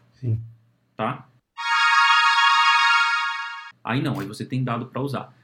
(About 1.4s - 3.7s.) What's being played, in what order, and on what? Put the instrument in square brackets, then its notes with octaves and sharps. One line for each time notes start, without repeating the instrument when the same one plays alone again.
[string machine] A#5 C#6 D#6 F6 G#6